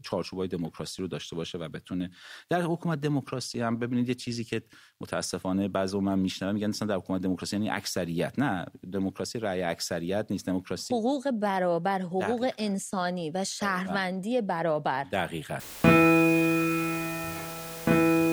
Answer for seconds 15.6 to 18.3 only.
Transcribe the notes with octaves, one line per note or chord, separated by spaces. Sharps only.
E3
E3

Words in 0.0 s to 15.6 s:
چارچوبای دموکراسی رو داشته باشه و بتونه در حکومت دموکراسی هم ببینید یه چیزی که متاسفانه بعضی من میشنوم میگن مثلا در حکومت دموکراسی یعنی اکثریت. نه دموکراسی رأی اکثریت نیست دموکراسی حقوق برابر حقوق انسانی و شهروندی برابر. دقیقا.